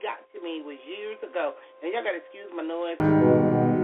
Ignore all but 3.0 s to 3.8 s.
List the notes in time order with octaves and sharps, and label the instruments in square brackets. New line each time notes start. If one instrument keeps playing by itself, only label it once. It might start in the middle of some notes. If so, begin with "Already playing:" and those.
Already playing: [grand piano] G#2 D#3 G3
[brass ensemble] B2
B2